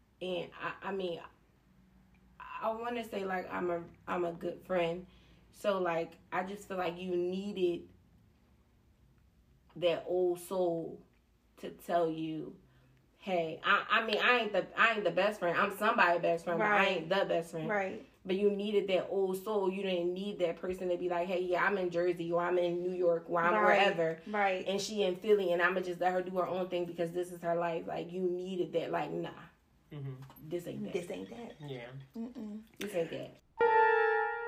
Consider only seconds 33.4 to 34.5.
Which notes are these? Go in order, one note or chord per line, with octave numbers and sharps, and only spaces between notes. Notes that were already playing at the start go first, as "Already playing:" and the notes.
A4 A#4 G#5 A5